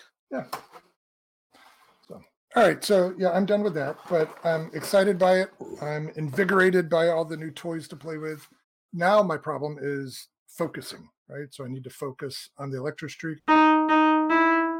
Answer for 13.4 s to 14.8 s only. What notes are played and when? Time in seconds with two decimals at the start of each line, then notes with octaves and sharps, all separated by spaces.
13.48 D#4
13.89 D#4
14.30 E4